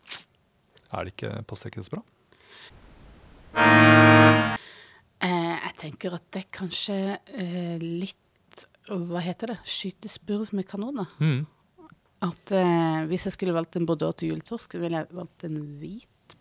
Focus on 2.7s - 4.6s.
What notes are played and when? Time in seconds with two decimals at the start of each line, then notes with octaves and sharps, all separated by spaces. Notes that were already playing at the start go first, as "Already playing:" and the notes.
3.55 A2 D#3 A#3 D#4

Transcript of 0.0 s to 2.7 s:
Er det ikke passer ikke det så bra?